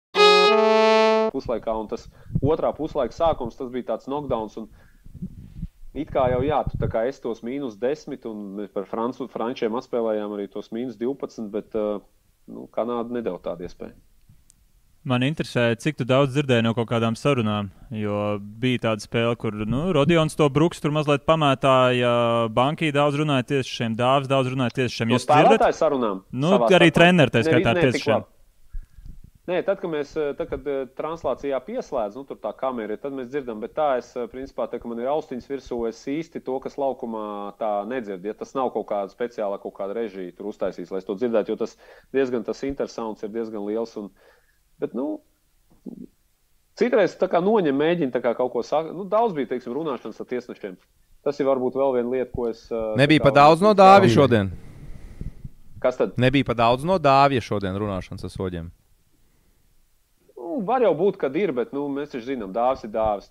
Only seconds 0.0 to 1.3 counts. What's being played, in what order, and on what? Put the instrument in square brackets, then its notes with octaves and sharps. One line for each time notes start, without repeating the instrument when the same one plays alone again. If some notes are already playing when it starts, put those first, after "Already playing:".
[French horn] F#3 [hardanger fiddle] G#4
[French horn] A3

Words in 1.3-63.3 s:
puslaikā, un tas otrā puslaika sākums, tas bija tāds knockdowns. Un, it kā jau jā, tu kā es tos mīnus 10, un mēs par frančiem atspēlējām arī tos mīnus 12, bet uh, nu, Kanāda nedēļa tādu iespēju. Man interesē, cik daudz dzirdēju no kaut kādām sarunām. Jo bija tāda spēle, kur nu, Rodions to bruks tur mazliet pamētāja. Bankī daudz runāja tieši šiem dāvāts, daudz runāja tieši šiem. Jūs spēlētāju sarunām? Nu, arī treneri tā skaitā tieši šiem. Nē, tad, kad mēs tad, kad translācijā pieslēdzam, nu, tur tā kamera ir, tad mēs dzirdam, bet tā es, principā, tā, ka man ir austiņas virsū, es īsti to, kas laukumā tā nedzirdu. Ja tas nav kaut kāda speciāla kaut kāda režija tur uztaisīs, lai es to dzirdētu, jo tas diezgan tas intersauns ir diezgan liels. Un, bet, nu, citreiz tā kā noņem, mēģina kā kaut ko sakt. Nu, daudz bija, teiksim, runāšanas ar tiesnešiem. Tas ir varbūt vēl viena lieta, ko es. Nebija pa daudz no dāvja šodien. Kas tad? Nebija pa daudz no dāvja šodien runāšanas ar soļiem. Nu, var jau būt, ka ir, bet nu, mēs taču zinām, dāvāts ir dāvāts.